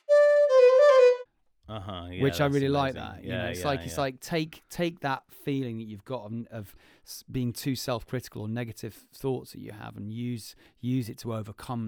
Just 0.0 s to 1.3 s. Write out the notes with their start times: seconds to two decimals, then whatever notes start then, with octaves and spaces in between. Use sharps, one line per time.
0.09 D5
0.48 C5
0.59 B4
0.69 C5
0.78 D5
0.89 C5
0.98 B4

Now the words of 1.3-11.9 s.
uh-huh yeah, which I really like. amazing. That you yeah know, it's yeah, like it's like take take that feeling that you've got of, of being too self-critical or negative thoughts that you have, and use use it to overcome